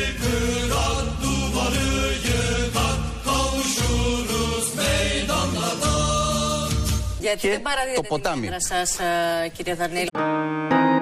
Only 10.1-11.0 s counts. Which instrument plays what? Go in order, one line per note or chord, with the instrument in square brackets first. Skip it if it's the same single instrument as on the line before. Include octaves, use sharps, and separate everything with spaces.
[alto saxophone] D#3 [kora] D4 D#4
[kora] E3 D#4 A#4 [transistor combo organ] C4 A#5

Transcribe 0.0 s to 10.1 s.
kırar duvarı yıkar Kavuşuruz meydanlarda Γιατί δεν παραδίδετε το την ποτάμι. έδρα σας, ε, κύριε Δανέλη.